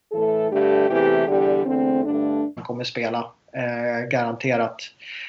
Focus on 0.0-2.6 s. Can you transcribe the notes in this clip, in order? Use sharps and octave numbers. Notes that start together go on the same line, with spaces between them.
A2 E3 A3 A4
G2 D3 A3 G4
E2 C3 E3 A3 G4
E2 D3 G3 G4
E2 D3 A3 C4
G2 D3 A3 D4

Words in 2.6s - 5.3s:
han kommer spela. Eh, garanterat.